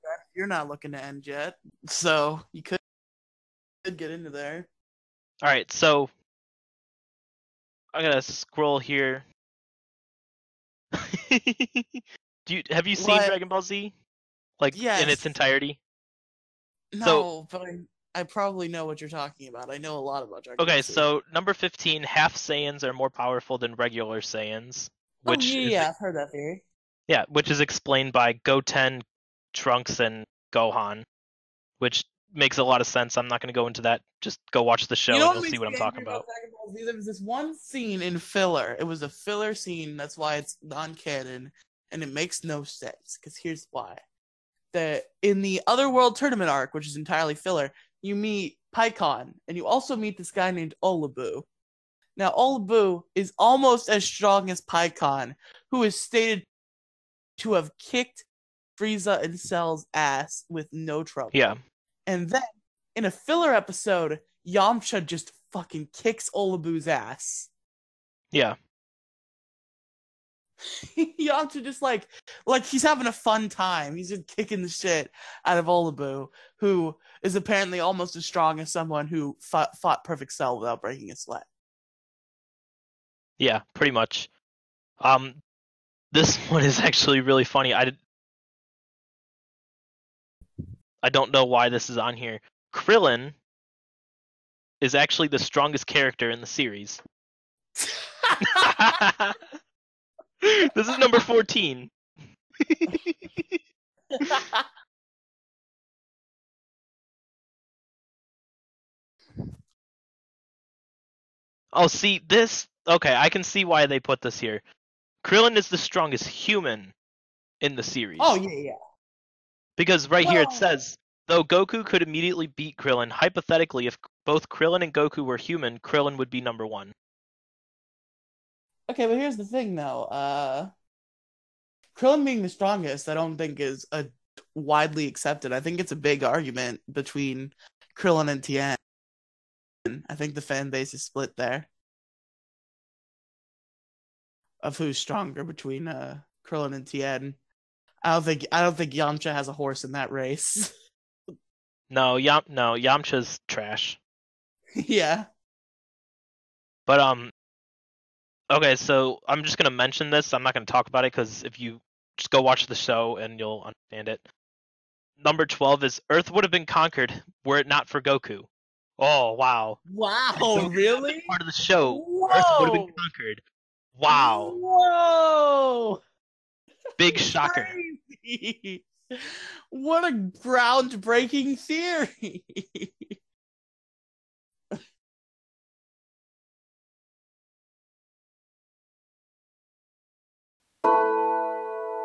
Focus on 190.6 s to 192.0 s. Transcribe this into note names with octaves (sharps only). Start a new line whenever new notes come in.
A3 E4 B4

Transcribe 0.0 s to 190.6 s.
You're not looking to end yet, so you could could get into there. All right, so I'm gonna scroll here. Do you have you seen What? Dragon Ball Z? Like in its entirety? No, So- but I, I probably know what you're talking about. I know a lot about Dragon Okay, Ball Z. so number 15, half Saiyans are more powerful than regular Saiyans, Oh, which yeah, is, yeah, I've heard that theory. yeah, which is explained by Goten, Trunks, and Gohan, which makes a lot of sense. I'm not going to go into that. Just go watch the show you know and you'll see what I'm talking about. Z? There was this one scene in filler. It was a filler scene. That's why it's non-canon, and it makes no sense. Because here's why: that in the Otherworld tournament arc, which is entirely filler, you meet Pikkon, and you also meet this guy named Olibu. Now, Olibu is almost as strong as Pikkon, who is stated to have kicked Frieza and Cell's ass with no trouble. Yeah, And then in a filler episode, Yamcha just fucking kicks Olibu's ass. yeah, Yamcha just like like he's having a fun time. He's just kicking the shit out of Olibu, who is apparently almost as strong as someone who fought, fought Perfect Cell without breaking a sweat. yeah, pretty much. Um, this one is actually really funny. I did, I don't know why this is on here. Krillin is actually the strongest character in the series. this is number 14. Oh, see, this. Okay, I can see why they put this here. Krillin is the strongest human in the series. oh yeah, yeah. Because right here it says, though Goku could immediately beat Krillin, hypothetically, if both Krillin and Goku were human, Krillin would be number one. Okay, but here's the thing though. Uh Krillin being the strongest, I don't think is a widely accepted. I think it's a big argument between Krillin and Tien. I think the fan base is split there. Of who's stronger between uh Krillin and Tien. I don't think I don't think Yamcha has a horse in that race. No, Yam no, Yamcha's trash. yeah. But um Okay, so I'm just gonna mention this. I'm not gonna talk about it because if you just go watch the show and you'll understand it. Number twelve is Earth would have been conquered were it not for Goku. Oh wow! Wow, So- really? Part of the show, Earth would have been conquered. Wow! Whoa! Big shocker. What a groundbreaking theory.